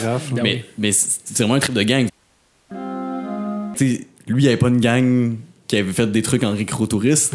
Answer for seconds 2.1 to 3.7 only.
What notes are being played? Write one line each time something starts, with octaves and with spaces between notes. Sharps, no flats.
G3 C4 F4
G#3